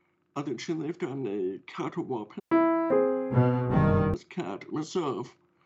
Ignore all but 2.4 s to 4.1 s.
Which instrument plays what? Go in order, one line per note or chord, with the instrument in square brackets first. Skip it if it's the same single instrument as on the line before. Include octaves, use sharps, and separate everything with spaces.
[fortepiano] E4
C4 G#4
[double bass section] B2
F#1 G2 D#3